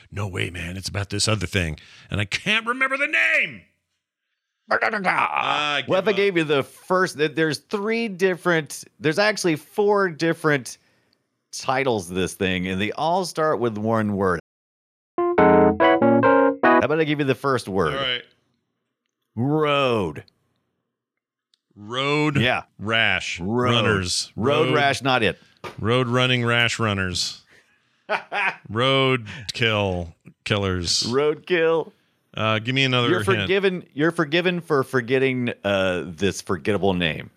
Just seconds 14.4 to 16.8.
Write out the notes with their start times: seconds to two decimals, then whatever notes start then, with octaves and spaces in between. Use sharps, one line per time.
15.18 F4
15.38 F2 G#3 D#4 A4 F#5
15.80 E4 B4 C#5 F#5 B5
16.01 A#2 C#4
16.23 C#4 A#4 C5
16.63 B3 E4 F#4 B4 D#5 G#5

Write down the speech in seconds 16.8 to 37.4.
How about I give you the first word? All right. Road. Road. Yeah. Rash. Road. Runners. Road, rash, not it. Road running rash runners. road kill killers. Roadkill. Uh, give me another You're hint. forgiven. You're forgiven for forgetting uh, this forgettable name.